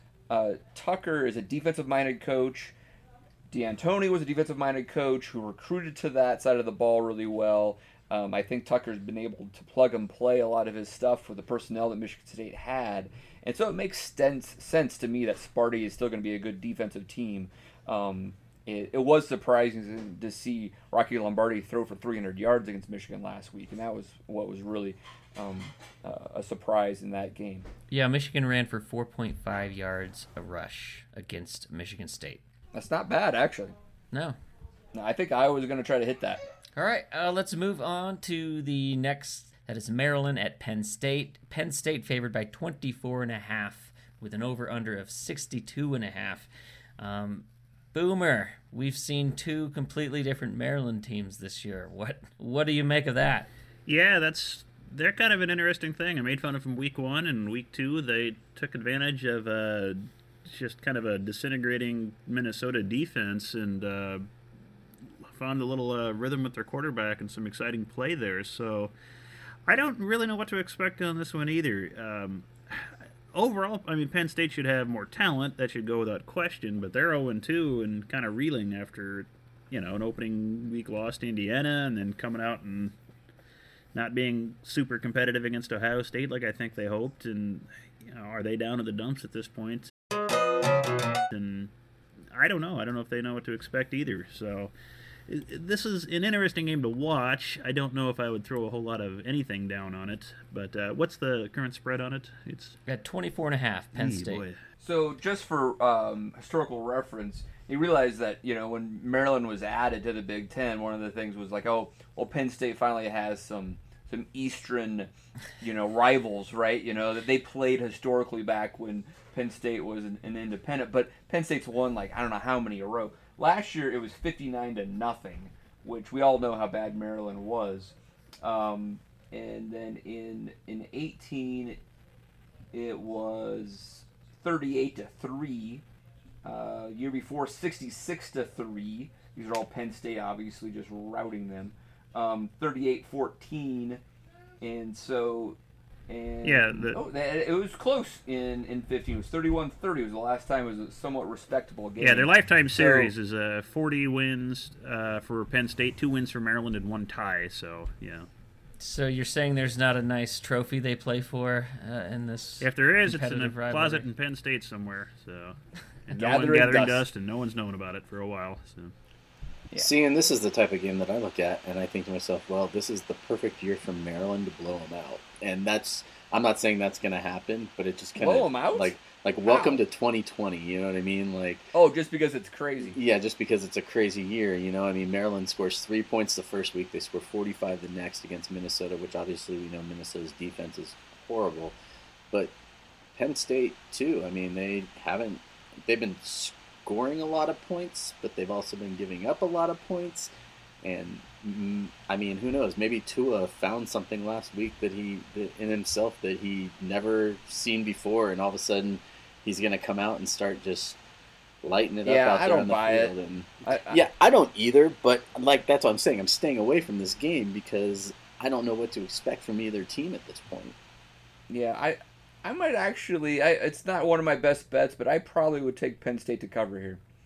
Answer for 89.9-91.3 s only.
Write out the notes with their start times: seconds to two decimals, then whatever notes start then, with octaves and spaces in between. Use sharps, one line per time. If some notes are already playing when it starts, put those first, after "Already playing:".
90.11 G#3
90.29 F3 C4 B4 D#5
90.62 C#3 F3 C4
90.84 B2 E3
90.99 A#2 E3
91.15 F#5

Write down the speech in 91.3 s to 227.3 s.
And I don't know. I don't know if they know what to expect either. So this is an interesting game to watch. I don't know if I would throw a whole lot of anything down on it, but uh, what's the current spread on it? It's at 24 and a half, Penn State. Boy. So just for um, historical reference, you realize that you know when Maryland was added to the Big Ten, one of the things was like, oh, well, Penn State finally has some some Eastern, you know, rivals, right? You know that they played historically back when Penn State was an, an independent, but Penn State's won like I don't know how many a row. Last year it was 59 to nothing, which we all know how bad Maryland was. Um, and then in in 18 it was 38 to 3. Uh, year before 66 to 3. These are all Penn State obviously just routing them. Um, 38-14 and so and yeah, the, oh, it was close in in 15. It was 31-30 was the last time. It was a somewhat respectable game. Yeah, their lifetime series so, is uh, 40 wins uh, for Penn State, two wins for Maryland, and one tie. So yeah. So you're saying there's not a nice trophy they play for uh, in this? If there is, it's in a rivalry. closet in Penn State somewhere. So and no gathering, gathering dust. dust. and no one's known about it for a while. So. Yeah. Seeing this is the type of game that I look at, and I think to myself, well, this is the perfect year for Maryland to blow them out, and that's I'm not saying that's going to happen, but it just kind of blow them out. Like like welcome to 2020. You know what I mean? Like oh, just because it's crazy. Yeah, just because it's a crazy year. You know, I mean, Maryland scores three points the first week. They score 45 the next against Minnesota, which obviously we know Minnesota's defense is horrible, but Penn State too. I mean, they haven't. They've been scoring a lot of points, but they've also been giving up a lot of points. And mm, I mean, who knows? Maybe Tua found something last week that he in himself that he never seen before, and all of a sudden he's going to come out and start just lighting it yeah, up out I there on the field. It. And I, I, yeah, I don't either. But like that's what I'm saying. I'm staying away from this game because I don't know what to expect from either team at this point. Yeah, I I might actually. I, it's not one of my best bets, but I probably would take Penn State to cover here.